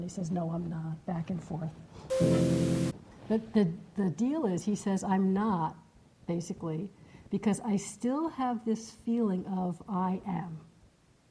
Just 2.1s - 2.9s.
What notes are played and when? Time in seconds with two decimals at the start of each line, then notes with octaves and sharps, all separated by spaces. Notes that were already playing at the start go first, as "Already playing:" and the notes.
Already playing: C5
2.20 F2 C3 E3 A3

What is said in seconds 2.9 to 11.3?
But the, the deal is, he says, I'm not, basically, because I still have this feeling of I am.